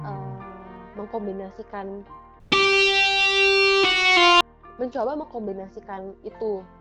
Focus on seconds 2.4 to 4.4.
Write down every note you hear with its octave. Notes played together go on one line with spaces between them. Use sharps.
G4
F#4
F4